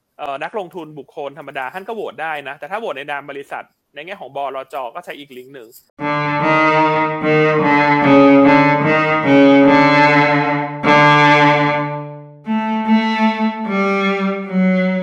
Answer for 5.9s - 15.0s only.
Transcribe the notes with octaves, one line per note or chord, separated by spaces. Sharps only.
D3
D#3
D#3
D3
C#3
D3
D#3
C#3
D3
D3
A3
A3
G3
F#3